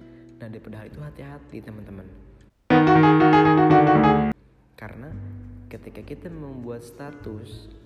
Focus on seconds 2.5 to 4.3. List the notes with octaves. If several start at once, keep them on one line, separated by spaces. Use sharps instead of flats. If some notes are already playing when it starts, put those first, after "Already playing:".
D#3 B3
F#4
D#3
G#4
D#3 F#4
G#4
D#3 G#4
F#4
D3 F#4
F#4
D2
G#4